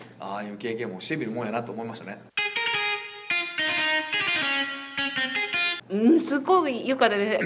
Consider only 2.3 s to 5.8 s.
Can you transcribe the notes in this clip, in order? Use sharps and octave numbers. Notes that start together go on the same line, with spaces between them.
G#4
A#4
A#4
G#4
F4
D#4
F4
D#4
G#4
G4
F4
D#4
C#4
C#4
C4
G#4
F4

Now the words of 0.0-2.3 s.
ああいう経験もしてみるもんやなと思いましたね。